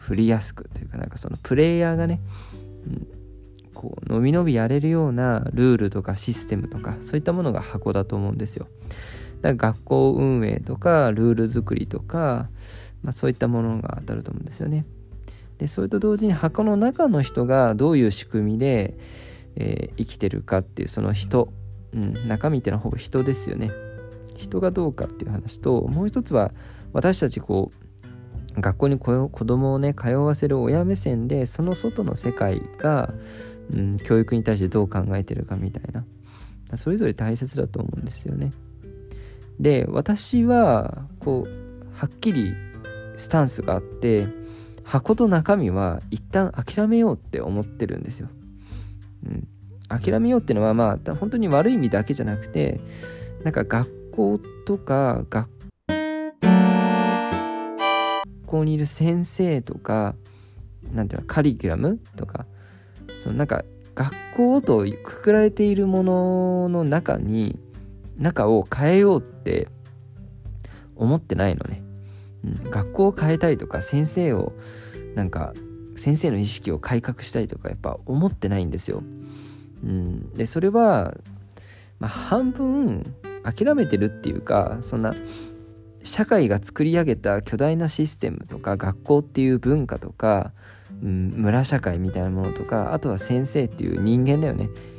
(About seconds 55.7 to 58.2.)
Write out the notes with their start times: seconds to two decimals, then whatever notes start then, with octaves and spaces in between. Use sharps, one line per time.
55.89 D#4
56.43 F#3 A3 A#3 D4 A4
57.31 E4 A4
57.78 D5 G5 B5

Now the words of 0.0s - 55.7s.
りやすくというかなんかそのプレイヤーがね、うん、こう伸び伸びやれるようなルールとかシステムとかそういったものが箱だと思うんですよ。だから学校運営とかルール作りとかまあ、そういったものが当たると思うんですよね。でそれと同時に箱の中の人がどういう仕組みで、えー、生きてるかっていうその人、うん、中身っていうのはほぼ人ですよね。人がどうかっていう話ともう一つは私たちこう学校に子供をね通わせる親目線でその外の世界が、うん、教育に対してどう考えてるかみたいなそれぞれ大切だと思うんですよね。で私はこうはっきりスタンスがあって箱と中身は一旦諦めようって思ってるんですよ。うん、諦めようっていうのはまあ本当に悪い意味だけじゃなくてなんか学校とか学